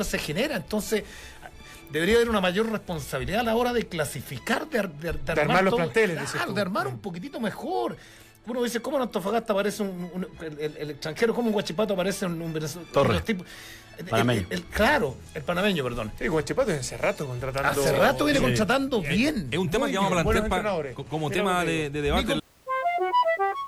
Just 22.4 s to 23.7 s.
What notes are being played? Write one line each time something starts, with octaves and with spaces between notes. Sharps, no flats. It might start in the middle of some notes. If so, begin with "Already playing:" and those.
C5
F5
F#4
B5
E5
G4
C#6